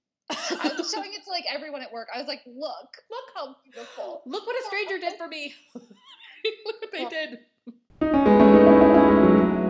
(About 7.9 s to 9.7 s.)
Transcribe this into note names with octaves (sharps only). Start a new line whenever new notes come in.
D#4
C#4
G#3 B3
A3 C#4
B3 D#4
C#4 E4
C#4 E4
C#4 E4
G#3
F#3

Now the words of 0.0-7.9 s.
I was showing it to like everyone at work. I was like, "Look, look how beautiful, Look what a stranger did for me. Look what they did.